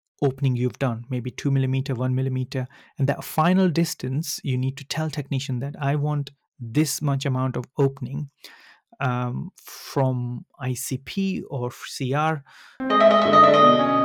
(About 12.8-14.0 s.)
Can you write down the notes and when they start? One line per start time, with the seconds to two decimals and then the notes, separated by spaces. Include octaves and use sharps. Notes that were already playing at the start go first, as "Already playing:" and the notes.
Already playing: C4
12.89 G#3 D#5
13.00 E5
13.08 G#3 D#5
13.22 D3 E5
13.33 D#5
13.43 D4 E5
13.54 D#5
13.61 B2
13.79 C#4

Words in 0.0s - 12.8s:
opening you've done maybe two millimeter one millimeter. And that final distance you need to tell technician that i want this much amount of opening um, from icp or cr